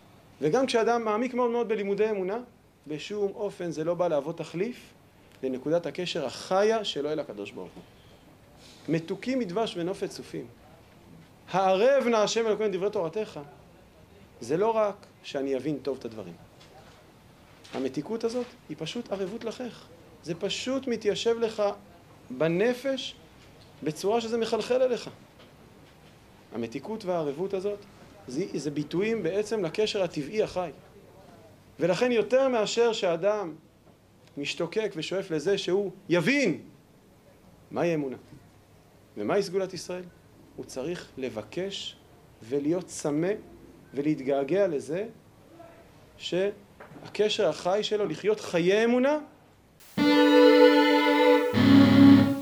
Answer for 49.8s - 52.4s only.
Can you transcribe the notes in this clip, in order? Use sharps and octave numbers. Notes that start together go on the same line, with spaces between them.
D4 A4 B4
G#2 B2 C#4